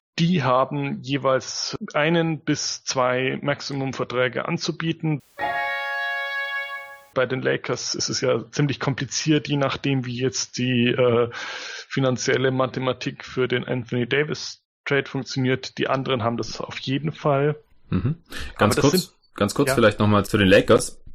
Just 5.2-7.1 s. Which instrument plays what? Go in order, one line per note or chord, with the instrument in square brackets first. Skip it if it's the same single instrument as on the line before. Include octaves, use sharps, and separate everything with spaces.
[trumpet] C#5 [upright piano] F5 G#5 A#6